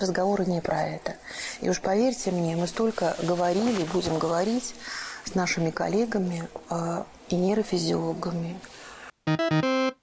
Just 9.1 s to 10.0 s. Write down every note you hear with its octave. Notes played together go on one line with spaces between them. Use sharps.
D#3
E4
D#3
C4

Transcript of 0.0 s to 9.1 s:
разговоры не про это. И уж поверьте мне, мы столько говорили, будем говорить с нашими коллегами э, и нейрофизиологами,